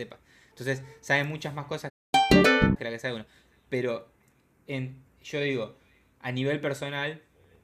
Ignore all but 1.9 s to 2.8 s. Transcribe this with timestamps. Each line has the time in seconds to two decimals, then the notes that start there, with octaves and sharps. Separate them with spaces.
2.14 G5
2.31 D2 F#3 D4 G4
2.44 C4 A4 B4 D5
2.62 G1 C2